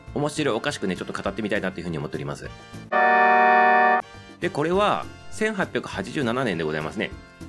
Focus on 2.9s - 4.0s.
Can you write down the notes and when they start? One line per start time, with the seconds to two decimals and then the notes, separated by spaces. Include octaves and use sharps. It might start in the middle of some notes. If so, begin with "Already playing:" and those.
2.92 G3 A#3 F#4 D5 D#5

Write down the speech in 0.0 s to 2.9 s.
面白いおかしくね、ちょっと語ってみたいなっていうふうに思っております。